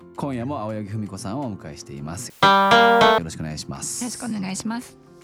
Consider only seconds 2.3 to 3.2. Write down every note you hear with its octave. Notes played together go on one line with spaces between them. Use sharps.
G3
A#3
A3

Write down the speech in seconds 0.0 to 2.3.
今夜も青柳文子さんをお迎えしています。